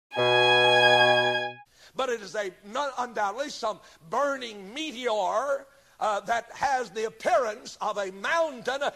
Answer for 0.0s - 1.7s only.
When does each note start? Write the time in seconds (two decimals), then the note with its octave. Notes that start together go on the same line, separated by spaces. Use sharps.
0.18 B2 G#5 G#6